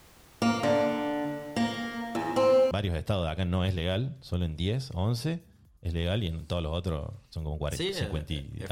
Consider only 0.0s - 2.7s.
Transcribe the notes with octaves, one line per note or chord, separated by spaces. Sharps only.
A#3
D3
A#3
E2
C4